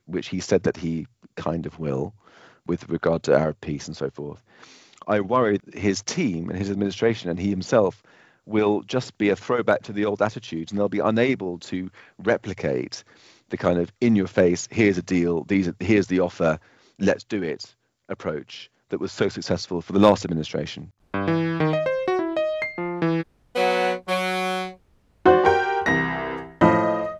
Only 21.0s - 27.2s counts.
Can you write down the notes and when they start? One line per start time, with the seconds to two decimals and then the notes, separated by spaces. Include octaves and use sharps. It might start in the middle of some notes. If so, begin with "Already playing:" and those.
21.14 G2
21.28 E3
21.60 D#3
21.73 D#5
21.86 C5
22.08 F#4
22.19 E4
22.37 D#5
22.62 C7
22.78 F3
23.02 E3
23.56 F#3 B3
24.08 F#3
25.26 F#4 C5 D5
25.44 G4 A#4 G5
25.86 C2 E3 A#6
26.61 A2 F3 D#5